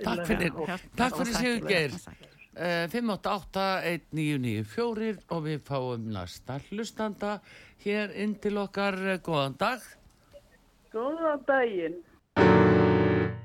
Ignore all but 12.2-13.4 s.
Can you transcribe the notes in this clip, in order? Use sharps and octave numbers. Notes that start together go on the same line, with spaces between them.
F#2 A#2 D3 D#3 F#3